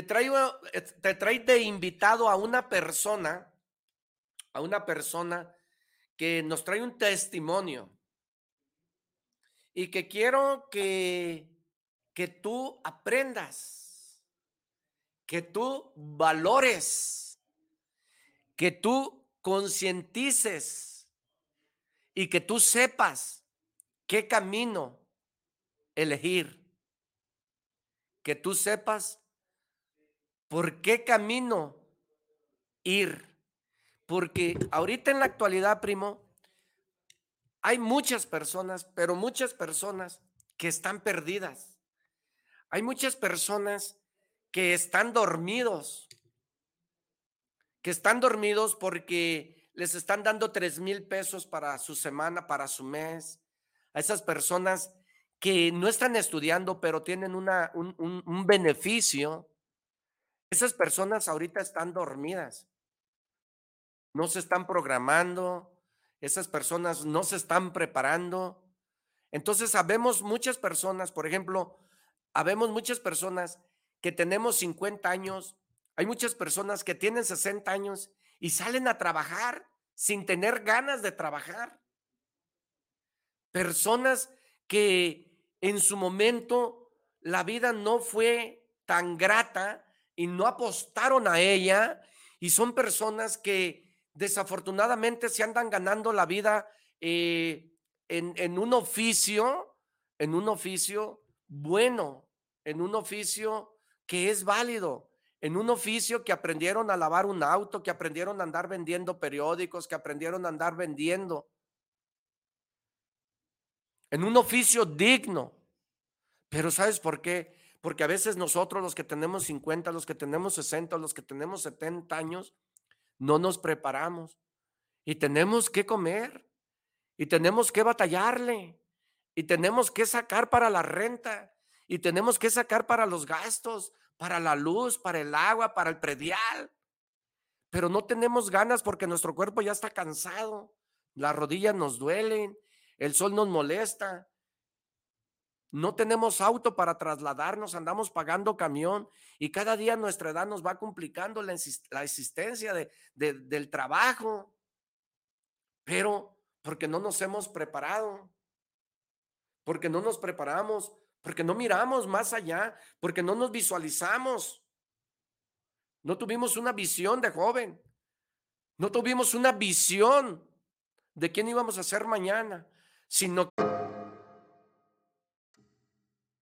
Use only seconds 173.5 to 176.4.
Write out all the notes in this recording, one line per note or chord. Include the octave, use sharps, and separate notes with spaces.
G#2 C#3 F3 G#3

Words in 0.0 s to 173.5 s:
traigo, eh, te trae de invitado a una persona, a una persona que nos trae un testimonio. Y que quiero que, que tú aprendas, que tú valores, que tú concientices y que tú sepas qué camino elegir, que tú sepas ¿Por qué camino ir? Porque ahorita en la actualidad, primo, hay muchas personas, pero muchas personas que están perdidas. Hay muchas personas que están dormidos, que están dormidos porque les están dando tres mil pesos para su semana, para su mes. A esas personas que no están estudiando, pero tienen una, un, un beneficio esas personas ahorita están dormidas, no se están programando, esas personas no se están preparando. Entonces, sabemos muchas personas, por ejemplo, habemos muchas personas que tenemos 50 años, hay muchas personas que tienen 60 años y salen a trabajar sin tener ganas de trabajar. Personas que en su momento la vida no fue tan grata y no apostaron a ella y son personas que desafortunadamente se andan ganando la vida eh, en, en un oficio, en un oficio bueno, en un oficio que es válido, en un oficio que aprendieron a lavar un auto, que aprendieron a andar vendiendo periódicos, que aprendieron a andar vendiendo, en un oficio digno. Pero ¿sabes por qué? Porque a veces nosotros, los que tenemos 50, los que tenemos 60, los que tenemos 70 años, no nos preparamos y tenemos que comer y tenemos que batallarle y tenemos que sacar para la renta y tenemos que sacar para los gastos, para la luz, para el agua, para el predial. Pero no tenemos ganas porque nuestro cuerpo ya está cansado, las rodillas nos duelen, el sol nos molesta, no tenemos auto para trasladarnos, andamos pagando camión y cada día nuestra edad nos va complicando la, existencia de, del trabajo. Pero porque no nos hemos preparado, porque no nos preparamos, porque no miramos más allá, porque no nos visualizamos. No tuvimos una visión de joven, no tuvimos una visión de quién íbamos a ser mañana, sino